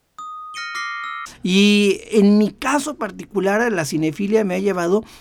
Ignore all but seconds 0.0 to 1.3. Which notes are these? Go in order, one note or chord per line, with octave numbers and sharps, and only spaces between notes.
D#6
F6 A#6 C#7 D#7 G7
D6 F6 A#6 C7 G7
E6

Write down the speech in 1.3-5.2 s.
Y en mi caso particular, la cinefilia me ha llevado